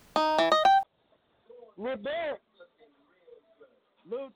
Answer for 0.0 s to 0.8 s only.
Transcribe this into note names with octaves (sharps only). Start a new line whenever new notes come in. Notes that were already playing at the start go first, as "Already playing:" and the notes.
D#4
E3
D#5
G5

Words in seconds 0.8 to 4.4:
Lil Barrett. Lil